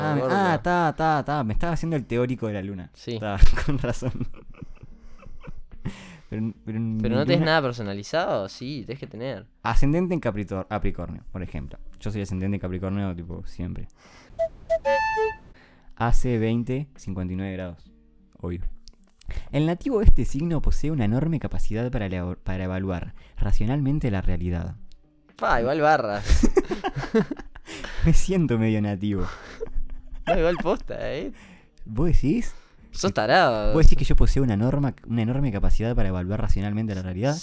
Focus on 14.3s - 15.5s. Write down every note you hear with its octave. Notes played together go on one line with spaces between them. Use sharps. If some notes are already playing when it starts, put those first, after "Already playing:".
E5
E5
C#5 A5
A4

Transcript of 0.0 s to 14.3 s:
Ah, me- gordo. ah, está, está, está. Me estaba haciendo el teórico de la luna. Sí. Está, con razón. Pero, no tenés nada personalizado, sí, tenés que tener. Ascendente en Capricornio, por ejemplo. Yo soy ascendente en Capricornio, tipo, siempre.